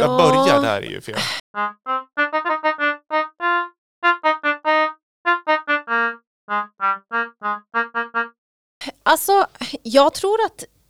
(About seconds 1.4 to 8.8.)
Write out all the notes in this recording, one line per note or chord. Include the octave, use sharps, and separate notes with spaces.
G#3
C4
D4
D#4
F4
D#4
D#4
D4
D#4
F4
F4
D#4
D4
D#4
F4
D#4
D4
A#3
G#3
G3
A#3
G#3
A#3
A#3
A#3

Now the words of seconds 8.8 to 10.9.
Alltså, jag tror att,